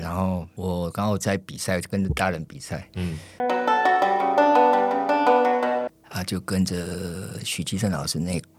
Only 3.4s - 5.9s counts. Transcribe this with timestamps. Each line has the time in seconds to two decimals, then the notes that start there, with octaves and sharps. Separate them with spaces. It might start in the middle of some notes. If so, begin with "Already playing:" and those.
Already playing: B3
3.50 F#3
3.68 A4
3.85 F#4
4.02 G3
4.20 C#3
4.38 D4
4.55 B3
4.73 G3
4.91 C#3
5.09 D4
5.27 B3
5.45 F#3
5.63 B2